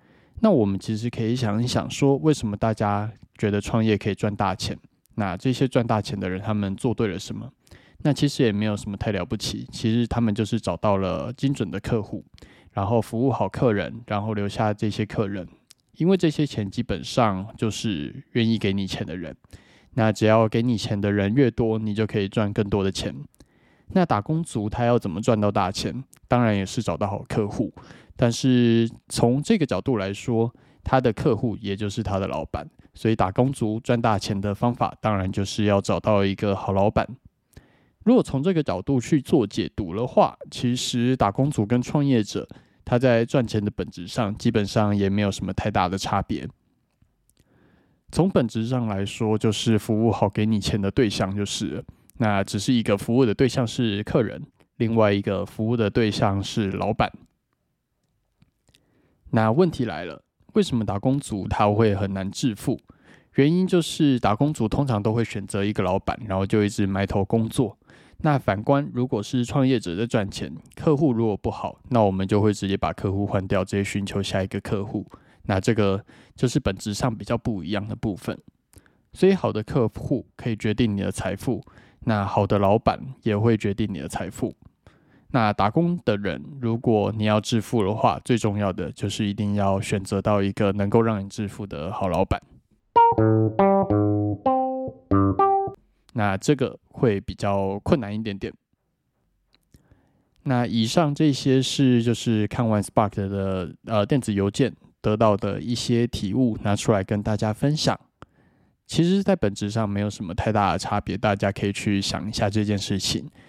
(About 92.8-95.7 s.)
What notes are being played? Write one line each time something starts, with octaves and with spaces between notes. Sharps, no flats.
A#4
A2
G3
G#2
C4
G2
G4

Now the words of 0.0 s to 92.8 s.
那我们其实可以想一想，说为什么大家觉得创业可以赚大钱？那这些赚大钱的人，他们做对了什么？那其实也没有什么太了不起，其实他们就是找到了精准的客户，然后服务好客人，然后留下这些客人。因为这些钱基本上就是愿意给你钱的人。那只要给你钱的人越多，你就可以赚更多的钱。那打工族他要怎么赚到大钱？当然也是找到好客户。但是从这个角度来说，他的客户也就是他的老板，所以打工族赚大钱的方法，当然就是要找到一个好老板。如果从这个角度去做解读的话，其实打工族跟创业者他在赚钱的本质上，基本上也没有什么太大的差别。从本质上来说，就是服务好给你钱的对象就是，那只是一个服务的对象是客人，另外一个服务的对象是老板。那问题来了，为什么打工族他会很难致富？原因就是打工族通常都会选择一个老板，然后就一直埋头工作。那反观如果是创业者在赚钱，客户如果不好，那我们就会直接把客户换掉，直接寻求下一个客户。那这个就是本质上比较不一样的部分。所以好的客户可以决定你的财富，那好的老板也会决定你的财富。那打工的人，如果你要致富的话，最重要的就是一定要选择到一个能够让你致富的好老板。